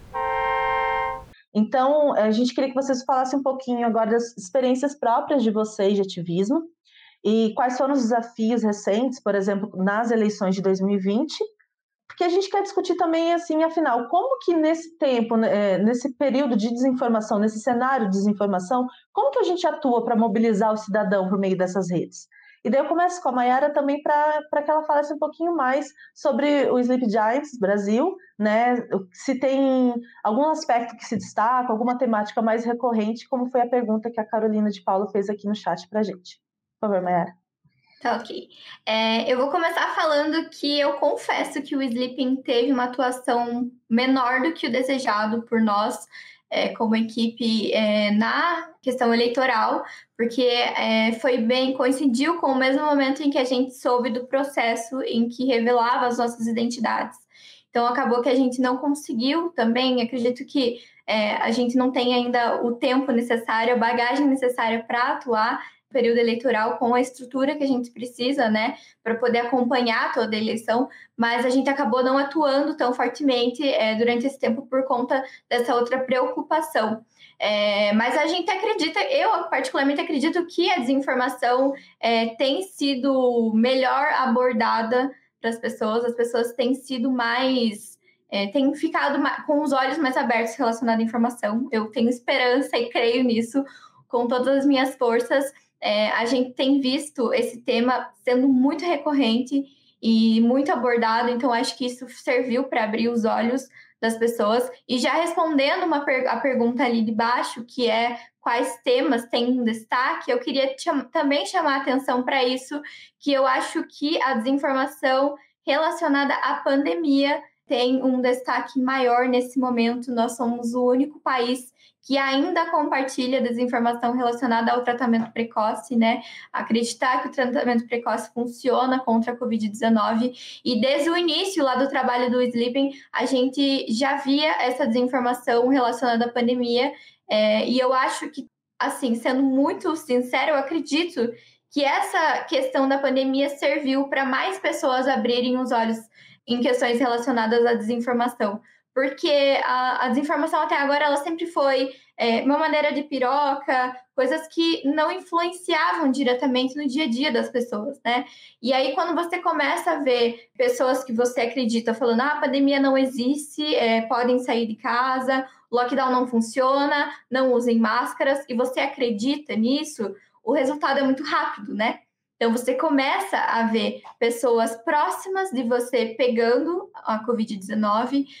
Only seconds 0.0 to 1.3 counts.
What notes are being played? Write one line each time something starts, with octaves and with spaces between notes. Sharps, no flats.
A4 C5 G5 A#5 C6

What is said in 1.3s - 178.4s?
Então, a gente queria que vocês falassem um pouquinho agora das experiências próprias de vocês de ativismo e quais foram os desafios recentes, por exemplo, nas eleições de 2020, porque a gente quer discutir também, assim, afinal, como que nesse tempo, né, é, nesse período de desinformação, nesse cenário de desinformação, como que a gente atua para mobilizar o cidadão por meio dessas redes? E daí eu começo com a Mayara também para que ela falasse um pouquinho mais sobre o Sleep Giants Brasil, né? Se tem algum aspecto que se destaca, alguma temática mais recorrente, como foi a pergunta que a Carolina de Paulo fez aqui no chat para gente. Por favor, Mayara. Tá ok. É, eu vou começar falando que eu confesso que o Sleeping teve uma atuação menor do que o desejado por nós, é, como equipe, é, na questão eleitoral, porque é, foi bem, coincidiu com o mesmo momento em que a gente soube do processo em que revelava as nossas identidades. Então, acabou que a gente não conseguiu também, acredito que é, a gente não tem ainda o tempo necessário, a bagagem necessária para atuar período eleitoral com a estrutura que a gente precisa, né, para poder acompanhar toda a eleição, mas a gente acabou não atuando tão fortemente é, durante esse tempo por conta dessa outra preocupação. É, mas a gente acredita, eu particularmente acredito que a desinformação é, tem sido melhor abordada para as pessoas, as pessoas têm sido mais. É, têm ficado com os olhos mais abertos relacionados à informação. Eu tenho esperança e creio nisso com todas as minhas forças é, a gente tem visto esse tema sendo muito recorrente e muito abordado, então acho que isso serviu para abrir os olhos das pessoas. E já respondendo uma per a pergunta ali de baixo, que é quais temas têm destaque, eu queria cham também chamar a atenção para isso, que eu acho que a desinformação relacionada à pandemia tem um destaque maior nesse momento. Nós somos o único país que ainda compartilha desinformação relacionada ao tratamento precoce, né? Acreditar que o tratamento precoce funciona contra a Covid-19. E desde o início lá do trabalho do Sleeping, a gente já via essa desinformação relacionada à pandemia. É, e eu acho que, assim, sendo muito sincero, eu acredito que essa questão da pandemia serviu para mais pessoas abrirem os olhos em questões relacionadas à desinformação porque a, a, desinformação até agora ela sempre foi é, uma maneira de piroca, coisas que não influenciavam diretamente no dia a dia das pessoas, né? E aí, quando você começa a ver pessoas que você acredita falando, ah, a pandemia não existe, é, podem sair de casa, lockdown não funciona, não usem máscaras, e você acredita nisso, o resultado é muito rápido, né? Então, você começa a ver pessoas próximas de você pegando a Covid-19,